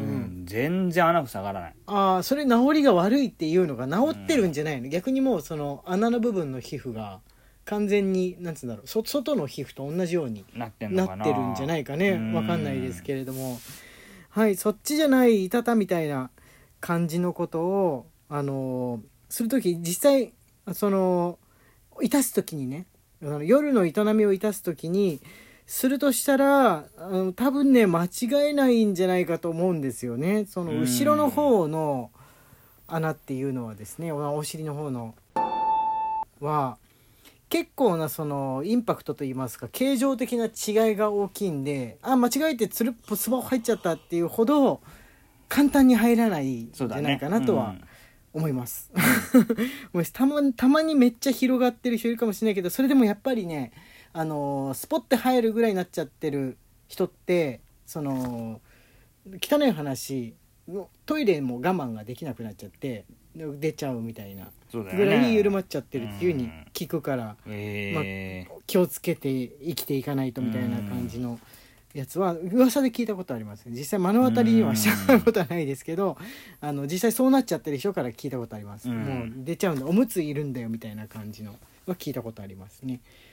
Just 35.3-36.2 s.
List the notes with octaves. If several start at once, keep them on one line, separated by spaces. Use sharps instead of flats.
A5